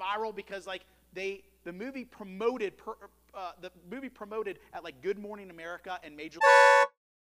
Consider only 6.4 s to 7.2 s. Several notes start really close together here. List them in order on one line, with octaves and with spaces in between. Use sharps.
A5 C#5 B4 C#6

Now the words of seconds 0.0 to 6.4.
viral because, like, they, the movie promoted, per, uh, the movie promoted at like Good Morning America and Major